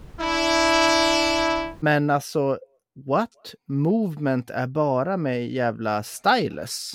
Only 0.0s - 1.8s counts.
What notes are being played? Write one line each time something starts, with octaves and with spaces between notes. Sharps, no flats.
D4 E4